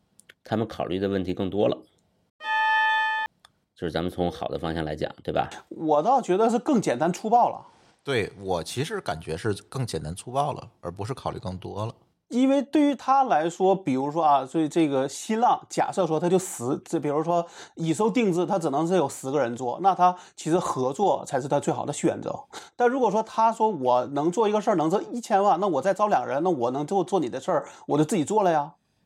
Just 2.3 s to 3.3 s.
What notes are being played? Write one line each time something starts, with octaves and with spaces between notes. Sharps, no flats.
D#5 A5